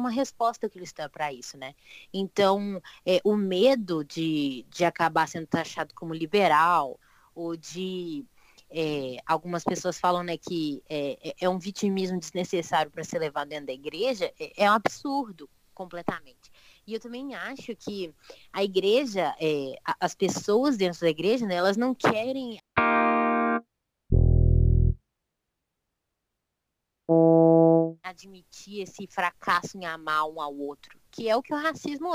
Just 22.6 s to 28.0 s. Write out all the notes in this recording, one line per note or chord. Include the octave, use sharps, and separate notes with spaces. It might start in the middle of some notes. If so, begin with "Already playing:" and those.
A#3 D#4 F4 G4
E1
E3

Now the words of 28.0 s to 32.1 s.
admitir esse fracasso em amar um ao outro, que é o que o racismo